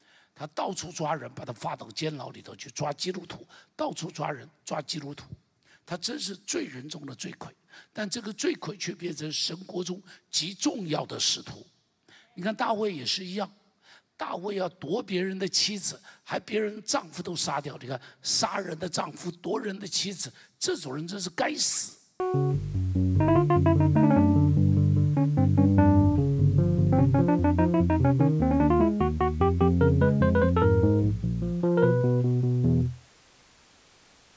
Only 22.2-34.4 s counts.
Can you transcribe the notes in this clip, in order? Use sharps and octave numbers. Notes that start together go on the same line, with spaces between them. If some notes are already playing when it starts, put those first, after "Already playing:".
Already playing: F#4
C#3
G1
F#2
F#2
G1
D#4
E4
D3 F4
F4
F#2
E4
D3 D#4
A3 D#4
D4
C#4
F#2 D4
D3
G2
D3
D3
D3 C#4
G2 C4
G2 C#4
F2 D4
G1
C#3
G1
F3
G1
C4
C3 C#4
C#4
F3
D4
F2
D4
F3 D#4
E4
F2
D#4
C3 C#4
D#3 C#4
D#2 C4
C#4
D#2 D4
F4
G#3 E4
D#2 F#4
D#2 F#4
F2 G4
F2 G4
C#3 A#4
G#3 B4
F2 C5
B4
F2 C5
A4
G#2 A#4
G#2
A#1
A#1
F3
F3
A#4
B2 B4
B2
B2
B2
E2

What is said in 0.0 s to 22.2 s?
他到处抓人，把他发到监牢里头去抓基督徒，到处抓人抓基督徒。他真是罪人中的罪魁，但这个罪魁却变成神国中极重要的使徒。你看大卫也是一样。大卫要夺别人的妻子，还别人丈夫都杀掉。你看，杀人的丈夫，夺人的妻子，这种人真是该死！